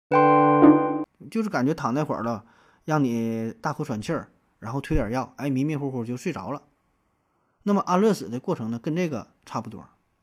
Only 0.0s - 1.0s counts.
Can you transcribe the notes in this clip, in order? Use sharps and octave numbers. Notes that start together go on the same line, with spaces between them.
D3 B4 G5 C6
D4 D#4 F4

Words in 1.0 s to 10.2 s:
就是感觉躺那会儿了，让你大口喘气儿，然后推点药，哎，迷迷糊糊就睡着了。那么安乐死的过程呢，跟这个差不多，